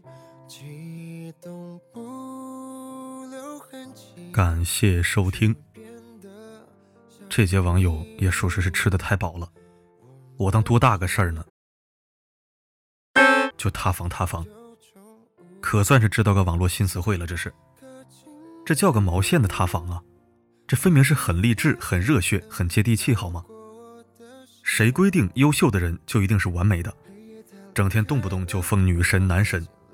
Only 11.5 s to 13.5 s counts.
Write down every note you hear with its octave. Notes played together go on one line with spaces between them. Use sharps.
C4 C#4 A4 G6